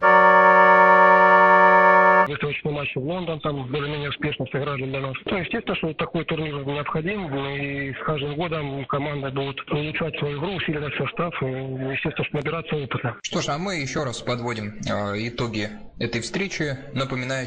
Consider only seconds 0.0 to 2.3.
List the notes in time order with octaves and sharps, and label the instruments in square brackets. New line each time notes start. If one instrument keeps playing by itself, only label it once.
[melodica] F#3 A#4 C#5 D5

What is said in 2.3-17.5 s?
выставочный матч в Лондон, там более-менее успешно сыграли для нас. То есть, естественно, что такой турнир необходим. И с каждым годом команда будет улучшать свою игру, усиливать состав и, естественно, что набираться опыта. Что ж, а мы еще раз подводим э, итоги этой встречи. Напоминаю